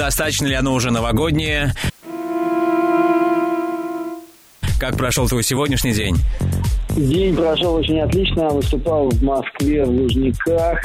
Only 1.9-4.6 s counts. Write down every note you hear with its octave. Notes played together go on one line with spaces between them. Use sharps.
E4 F4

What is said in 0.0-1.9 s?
Достаточно ли оно уже новогоднее?